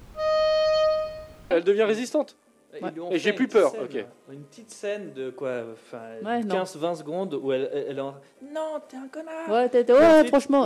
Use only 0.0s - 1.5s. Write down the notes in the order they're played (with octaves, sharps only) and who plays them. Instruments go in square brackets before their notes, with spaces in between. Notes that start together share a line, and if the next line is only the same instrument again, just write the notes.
[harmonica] D#5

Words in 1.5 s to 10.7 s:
elle devient résistante. Ouais. Et j'ai plus peur, scène, ok. Une petite scène de quoi enfin, Ouais, non. 15-20 secondes où elle, elle, en. Non, t'es un connard Ouais, t'es- t'es- Et ouais, ensuite, franchement.